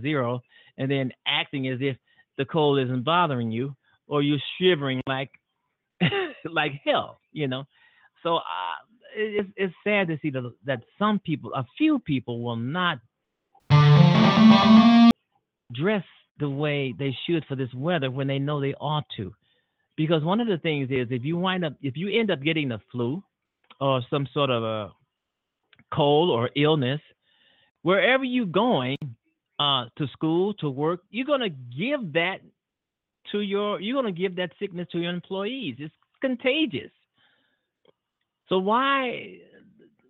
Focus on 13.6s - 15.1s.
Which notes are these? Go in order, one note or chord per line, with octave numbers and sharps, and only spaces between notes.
D3
F3
A3
G3
A3
G3
A3
A#3